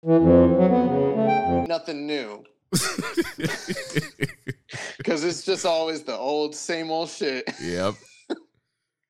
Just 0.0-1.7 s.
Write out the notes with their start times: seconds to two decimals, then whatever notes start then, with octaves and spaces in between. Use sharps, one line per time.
0.06 E3
0.20 F2
0.57 F#3
0.69 B3
0.87 C#3
1.14 A3
1.27 G5
1.43 F2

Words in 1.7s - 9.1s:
nothing new because it's just always the old, same old shit. yep.